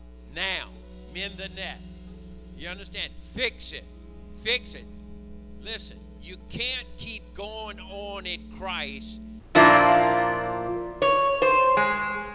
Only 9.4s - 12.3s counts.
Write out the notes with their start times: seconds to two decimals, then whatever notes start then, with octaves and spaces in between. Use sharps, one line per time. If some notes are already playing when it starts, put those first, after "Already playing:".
9.55 A#2 F3 A#3 D4 E4 F4
11.02 C#5
11.42 C5
11.77 G#3